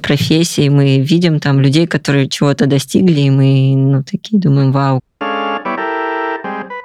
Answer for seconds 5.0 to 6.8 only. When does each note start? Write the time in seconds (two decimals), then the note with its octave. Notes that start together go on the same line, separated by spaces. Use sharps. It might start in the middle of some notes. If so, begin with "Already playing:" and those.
5.21 G#3 C#4 D4 A4 F5
5.65 G3 B3 E4 C#5 D5
5.77 E4 G4 A4 A#4
6.44 G3 G#3 C4
6.70 B4